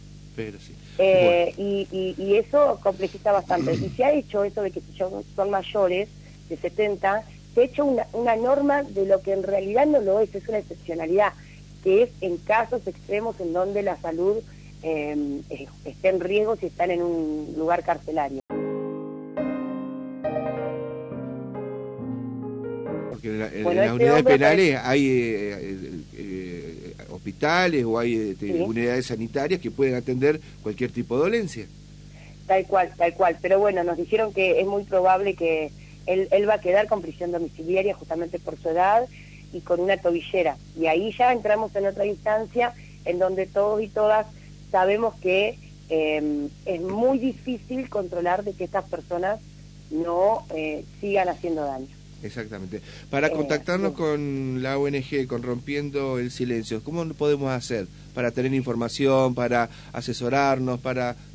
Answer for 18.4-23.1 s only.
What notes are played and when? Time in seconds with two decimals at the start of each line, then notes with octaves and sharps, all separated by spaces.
18.50 D#3 G#3 C4 G#4 C5
19.37 D3 G3 C4 C5 D#5
20.24 C3 D#3 A#3 D#5 G5
20.35 D#5 G5
20.46 C5 D#5
20.57 A#4 D5
21.11 C3 G3 A#3
21.54 G#4 C5
21.98 A#2 G3 C4
22.42 G#4
22.64 A#4
22.86 D#3 G3 A#3 G#4 C5